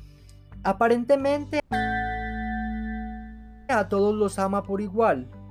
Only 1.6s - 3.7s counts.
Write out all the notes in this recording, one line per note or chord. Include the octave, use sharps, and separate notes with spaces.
A1 A3 F#5 G6 A6 B6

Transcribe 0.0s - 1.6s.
Aparentemente